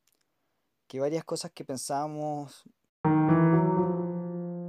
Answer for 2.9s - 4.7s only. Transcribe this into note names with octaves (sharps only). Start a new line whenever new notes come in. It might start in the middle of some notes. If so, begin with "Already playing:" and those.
D#3
E3
F#3
F3